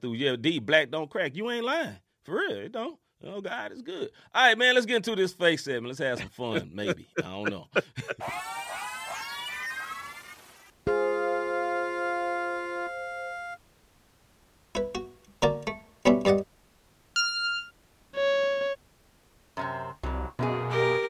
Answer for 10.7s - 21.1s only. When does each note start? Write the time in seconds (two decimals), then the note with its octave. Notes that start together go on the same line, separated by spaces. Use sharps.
10.87 F4 G#4 C5 F5
14.75 E4 B4
14.95 F#4
15.42 D3 A#3 F#4 A#4 D5 A5
15.67 A3
16.06 B1 G3 B3 C#4 D4 E5
16.25 G2 G3 D5 D#5 F#5
17.16 F6
18.16 C#5
19.57 F#2 C3 C4
20.03 C2 F2 F#3
20.39 F#2 B2 A#3 G#4
20.70 G4 A#4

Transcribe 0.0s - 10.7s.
through. Yeah, D black don't crack. You ain't lying. For real, it don't. Oh God, it's good. All right, man, let's get into this face segment. Let's have some fun, maybe. I don't know.